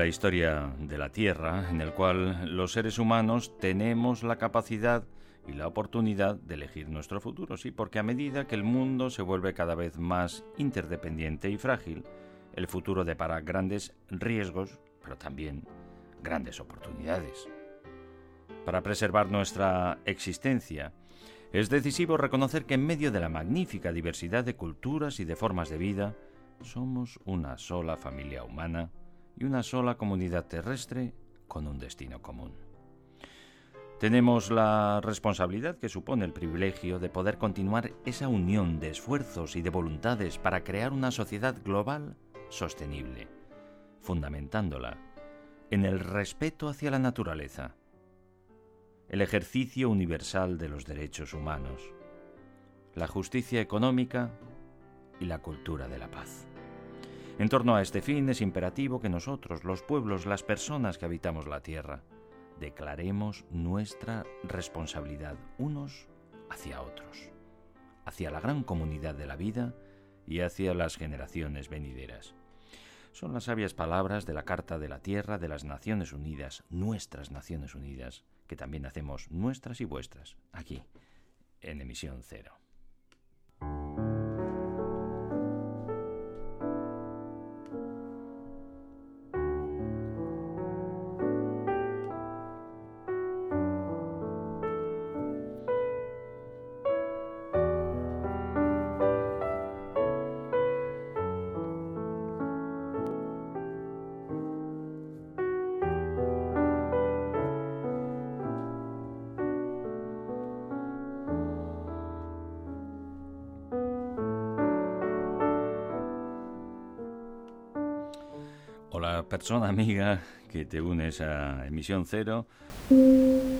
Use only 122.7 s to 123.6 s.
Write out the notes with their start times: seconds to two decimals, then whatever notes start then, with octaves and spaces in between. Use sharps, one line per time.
122.91 C4